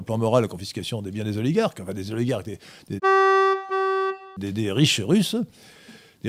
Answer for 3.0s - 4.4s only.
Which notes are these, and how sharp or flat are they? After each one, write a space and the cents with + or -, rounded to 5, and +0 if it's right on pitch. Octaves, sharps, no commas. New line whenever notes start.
G4 -25
G4 -35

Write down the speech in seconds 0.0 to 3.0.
le plan moral, la confiscation des biens des oligarques, enfin des oligarques, des, des-